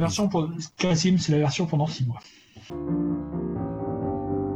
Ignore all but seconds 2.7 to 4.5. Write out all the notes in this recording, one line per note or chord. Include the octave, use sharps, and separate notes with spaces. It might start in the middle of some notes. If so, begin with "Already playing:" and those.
Already playing: D2 F4
D3 F3 A#3 D4
D2
C3 F3 A#3
A1 G4
G2 D#3 A#3 D4 G4
G1 G4
G2 D3 G3 C4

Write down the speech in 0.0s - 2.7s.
version pour Cassim, c'est la version pendant 6 mois.